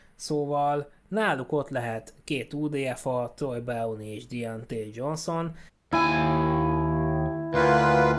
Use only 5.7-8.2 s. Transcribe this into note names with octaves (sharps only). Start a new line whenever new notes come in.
D#2 E4 G#5
D2 A#3 F4 B4